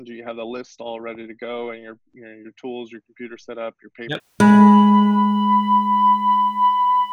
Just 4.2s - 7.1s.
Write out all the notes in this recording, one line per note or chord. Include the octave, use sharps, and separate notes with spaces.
G#3 B5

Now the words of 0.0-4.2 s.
Do you have the list all ready to go and your, you know, your tools, your computer set up, your paper yep.